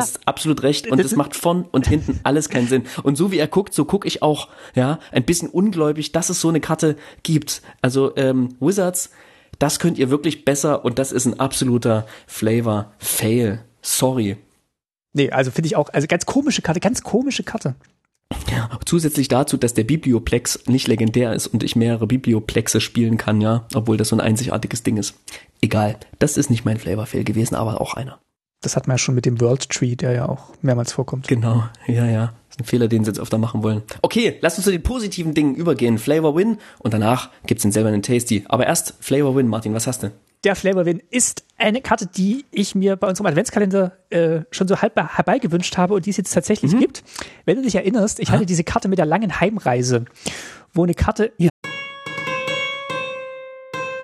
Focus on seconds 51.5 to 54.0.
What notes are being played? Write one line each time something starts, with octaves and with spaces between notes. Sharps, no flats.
C#5
C#5
C#5
C5
C#5
C5
C5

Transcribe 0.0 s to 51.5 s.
hast absolut recht. Und es macht von und hinten alles keinen Sinn. Und so wie er guckt, so gucke ich auch. Ja, ein bisschen ungläubig, dass es so eine Karte gibt. Also ähm, Wizards, das könnt ihr wirklich besser und das ist ein absoluter Flavor-Fail. Sorry. Nee, also finde ich auch, also ganz komische Karte, ganz komische Karte. Ja, zusätzlich dazu, dass der Biblioplex nicht legendär ist und ich mehrere Biblioplexe spielen kann, ja, obwohl das so ein einzigartiges Ding ist. Egal, das ist nicht mein Flavorfail gewesen, aber auch einer. Das hat man ja schon mit dem World Tree, der ja auch mehrmals vorkommt. Genau, ja, ja. Das ist ein Fehler, den sie jetzt öfter machen wollen. Okay, lass uns zu den positiven Dingen übergehen. Flavor Win und danach gibt's den selber einen Tasty. Aber erst Flavor Win, Martin, was hast du? Der Flavor Win ist eine Karte, die ich mir bei unserem Adventskalender äh, schon so halb herbeigewünscht habe und die es jetzt tatsächlich mhm. gibt. Wenn du dich erinnerst, ich ah. hatte diese Karte mit der langen Heimreise, wo eine Karte ja.